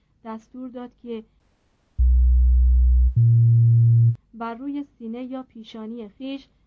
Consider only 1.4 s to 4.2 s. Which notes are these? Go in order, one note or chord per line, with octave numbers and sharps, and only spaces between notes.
B1
A#2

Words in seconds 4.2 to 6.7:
بر روی سینه یا پیشانی خیش